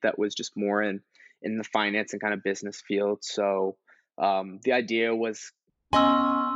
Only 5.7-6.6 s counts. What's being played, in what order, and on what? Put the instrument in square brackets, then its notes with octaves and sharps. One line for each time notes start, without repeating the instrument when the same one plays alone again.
[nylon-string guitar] B3 D#5 G#5 [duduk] C#4 [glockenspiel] C6 E6